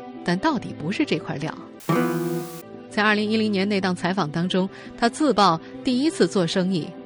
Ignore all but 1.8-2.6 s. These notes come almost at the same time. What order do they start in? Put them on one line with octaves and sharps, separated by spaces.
E3 F3 B3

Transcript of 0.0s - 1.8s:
但到底不是这块料。